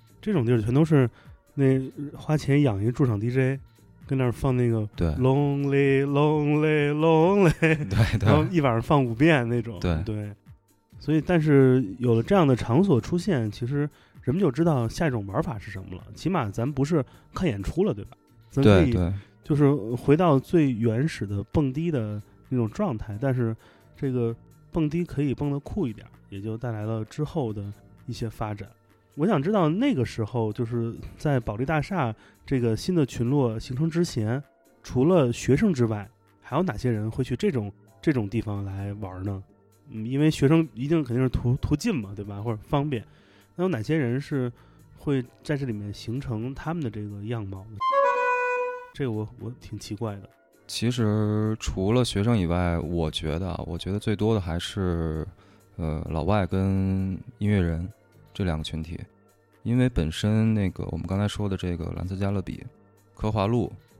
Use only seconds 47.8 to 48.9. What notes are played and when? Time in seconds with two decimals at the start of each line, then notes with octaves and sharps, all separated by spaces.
47.81 C6
47.92 C#5
48.04 B4
48.15 B4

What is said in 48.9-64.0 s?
这个我我挺奇怪的。其实除了学生以外，我觉得啊，我觉得最多的还是呃老外跟音乐人这两个群体，因为本身那个我们刚才说的这个蓝色加勒比、科华路